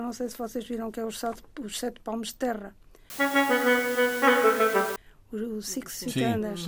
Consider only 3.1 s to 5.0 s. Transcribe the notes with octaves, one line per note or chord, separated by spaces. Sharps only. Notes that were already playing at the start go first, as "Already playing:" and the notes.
C#4
C#4
B3
B3
B3
C#4
B3
A3
A3
G3